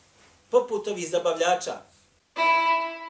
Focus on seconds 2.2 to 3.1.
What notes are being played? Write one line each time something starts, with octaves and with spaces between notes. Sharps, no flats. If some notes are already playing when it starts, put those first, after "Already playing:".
E4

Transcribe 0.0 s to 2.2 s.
poput ovih zabavljača